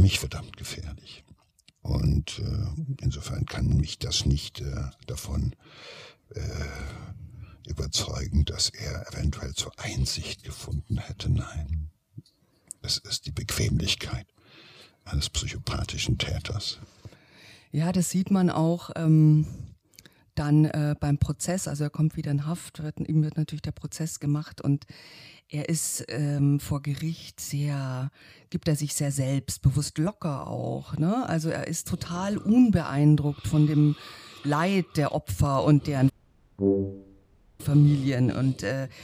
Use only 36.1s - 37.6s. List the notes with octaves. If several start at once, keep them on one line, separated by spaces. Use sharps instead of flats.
G2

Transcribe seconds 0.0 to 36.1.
mich verdammt gefährlich. Und äh, insofern kann mich das nicht äh, davon äh, überzeugen, dass er eventuell zur Einsicht gefunden hätte. Nein, es ist die Bequemlichkeit eines psychopathischen Täters. Ja, das sieht man auch ähm, dann äh, beim Prozess. Also er kommt wieder in Haft, wird, ihm wird natürlich der Prozess gemacht und er ist ähm, vor Gericht sehr, gibt er sich sehr selbstbewusst locker auch. Ne? Also er ist total unbeeindruckt von dem Leid der Opfer und deren